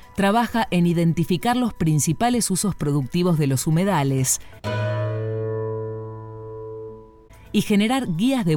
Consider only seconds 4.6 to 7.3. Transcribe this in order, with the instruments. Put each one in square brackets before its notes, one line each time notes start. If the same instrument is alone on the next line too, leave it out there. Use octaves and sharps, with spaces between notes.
[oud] A2 D#4 B4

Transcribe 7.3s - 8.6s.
y generar guías de